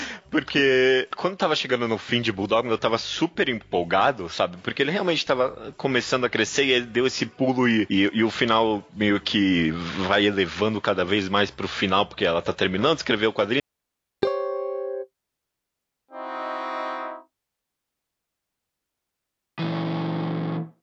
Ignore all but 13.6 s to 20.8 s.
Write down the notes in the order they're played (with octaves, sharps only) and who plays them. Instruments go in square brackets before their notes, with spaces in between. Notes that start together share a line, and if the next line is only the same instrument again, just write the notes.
[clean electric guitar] G4 C5 C#5
[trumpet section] C4 D#4 E4 F#4 D#5
[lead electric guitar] A#2 E3